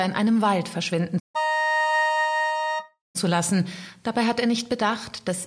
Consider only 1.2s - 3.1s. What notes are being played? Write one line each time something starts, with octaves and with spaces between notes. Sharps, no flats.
D#5 A#5